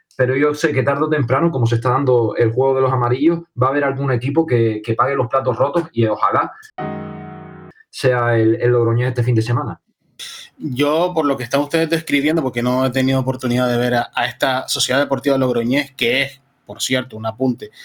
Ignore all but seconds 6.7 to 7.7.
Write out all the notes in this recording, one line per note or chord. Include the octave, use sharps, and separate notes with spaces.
F#2 D#3 G#3 D#5 F#5